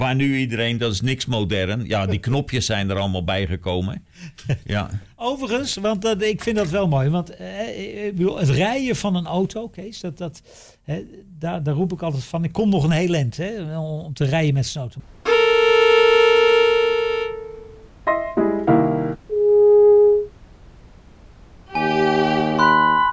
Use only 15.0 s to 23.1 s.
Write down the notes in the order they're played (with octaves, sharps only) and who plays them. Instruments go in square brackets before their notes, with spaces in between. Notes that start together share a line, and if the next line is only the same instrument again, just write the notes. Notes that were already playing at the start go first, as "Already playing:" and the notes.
[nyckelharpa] A4 A#4
[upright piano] D#5 E5 C6 A#6
G3 G#3 E4 G#4
C2 D#3 A#3 E4 F5
[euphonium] G#4
[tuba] D#2 [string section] G4 [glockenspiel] G#5
[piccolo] B5 [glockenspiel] C6 F#6